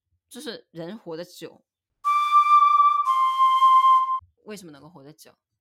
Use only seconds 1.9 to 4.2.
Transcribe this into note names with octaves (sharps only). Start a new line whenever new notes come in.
D6
C6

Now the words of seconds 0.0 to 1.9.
就是人活得久，